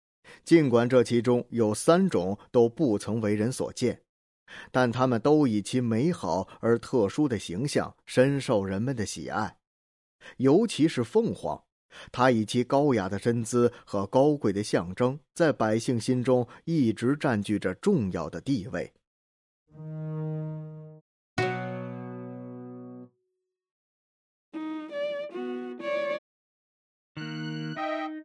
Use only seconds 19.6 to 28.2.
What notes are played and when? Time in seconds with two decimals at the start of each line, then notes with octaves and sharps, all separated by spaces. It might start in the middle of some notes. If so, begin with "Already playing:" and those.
19.73 D#3
21.38 B2 F#3 F#4
24.54 D#4
24.92 D5
25.32 B3 F#4
25.81 C#5 D5
27.17 D#3 A#3 F#6
27.77 D#4 D#5 E5 G5